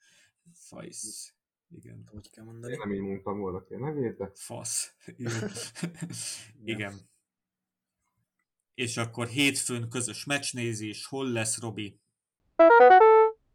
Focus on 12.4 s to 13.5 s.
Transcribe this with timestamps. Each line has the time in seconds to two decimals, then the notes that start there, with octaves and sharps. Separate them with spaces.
12.59 E4
12.70 A#4
12.80 B3
12.90 F#4
13.00 A4